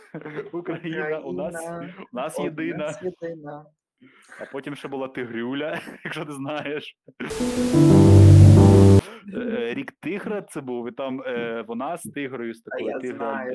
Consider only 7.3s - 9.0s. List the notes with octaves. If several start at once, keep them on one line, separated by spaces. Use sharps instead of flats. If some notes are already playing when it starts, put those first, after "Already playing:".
Already playing: A4
B3
B3
D3 E4
G2
G1
D3
A1
G2
G2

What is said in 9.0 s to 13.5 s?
Е, рік Тигра це був, і там е, вона з тигрою, з такою.